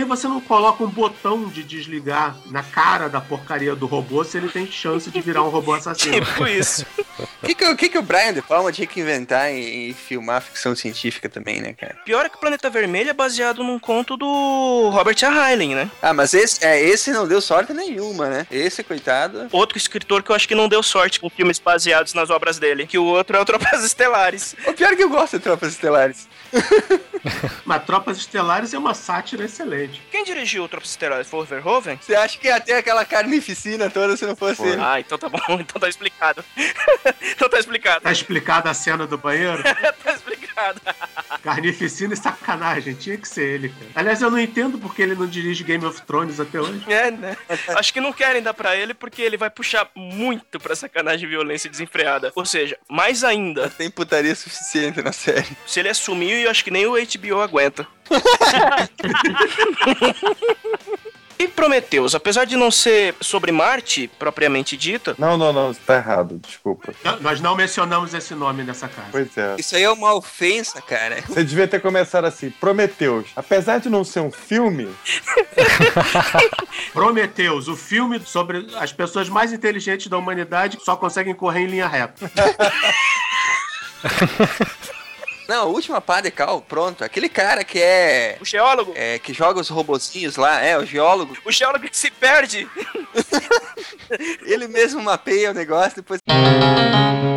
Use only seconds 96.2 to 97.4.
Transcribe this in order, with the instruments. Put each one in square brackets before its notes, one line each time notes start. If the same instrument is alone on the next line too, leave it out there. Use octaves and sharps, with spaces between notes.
[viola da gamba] C3 [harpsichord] D#3 D#4
[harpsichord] C#3 C#4
C#3 C#4
A#3
[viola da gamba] C#3 [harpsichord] G#3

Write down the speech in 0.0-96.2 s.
você não coloca um botão de desligar na cara da porcaria do robô se ele tem chance de virar um robô assassino? Tipo isso. O que, que, o que, que o Brian De Palma tinha que inventar em, em filmar ficção científica também, né, cara? Pior é que o Planeta Vermelho é baseado num conto do Robert A. Heinlein, né? Ah, mas esse, é, esse não deu sorte nenhuma, né? Esse, coitado. Outro escritor que eu acho que não deu sorte com filmes baseados nas obras dele. Que o outro é o Tropas Estelares. O pior é que eu gosto de Tropas Estelares. Mas Tropas Estelares é uma sátira excelente. Quem dirigiu o Tropas Estelares? Foi o Verhoeven? Você acha que ia ter aquela carnificina toda se não fosse ele? Ah, então tá bom. Então tá explicado. então tá explicado. Tá explicada a cena do banheiro? tá explicado. Carnificina e sacanagem. Tinha que ser ele, cara. Aliás, eu não entendo porque ele não dirige Game of Thrones até hoje. É, né? Acho que não querem dar pra ele porque ele vai puxar muito pra sacanagem e violência desenfreada. Ou seja, mais ainda. Tem putaria suficiente na série. Se ele assumir, eu acho que nem o HBO aguenta. E Prometheus, apesar de não ser sobre Marte, propriamente dita. Não, não, não, tá errado, desculpa. Não, nós não mencionamos esse nome nessa casa. Pois é. Isso aí é uma ofensa, cara. Você devia ter começado assim, Prometeus. Apesar de não ser um filme, Prometheus, o filme sobre as pessoas mais inteligentes da humanidade que só conseguem correr em linha reta. Não, a última pá de cal, pronto. Aquele cara que é. O geólogo. É, que joga os robozinhos lá, é, o geólogo. O geólogo que se perde. Ele mesmo mapeia o negócio, depois